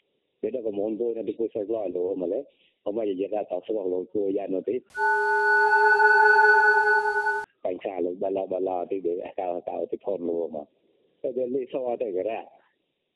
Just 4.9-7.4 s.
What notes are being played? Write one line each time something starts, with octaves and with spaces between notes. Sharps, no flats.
G#4 A5 F#6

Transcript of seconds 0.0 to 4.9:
về đâu có muốn vui nó đi vui xoay lòi đồ mà đấy ông bây giờ đã tao số lo cô ya nó tí